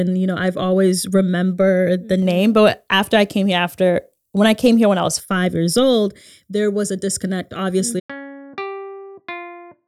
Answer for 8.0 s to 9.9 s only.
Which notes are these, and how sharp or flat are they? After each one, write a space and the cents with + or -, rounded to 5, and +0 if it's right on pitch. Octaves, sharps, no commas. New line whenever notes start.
C#4 +0
G4 +0
F4 -10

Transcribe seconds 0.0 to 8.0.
And you know i've always remembered the mm-hmm. name. But after i came here after when i came here when i was five years old there was a disconnect obviously.